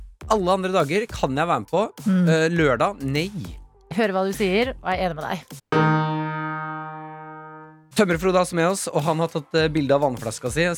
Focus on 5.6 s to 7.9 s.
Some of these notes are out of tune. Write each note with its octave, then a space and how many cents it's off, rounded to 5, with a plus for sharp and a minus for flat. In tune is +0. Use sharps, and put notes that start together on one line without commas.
D#3 +5 D#4 -15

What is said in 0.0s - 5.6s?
Alle andre dager kan jeg være med på. Mm. Eh, lørdag, nei. Hører hva du sier, og er enig med deg.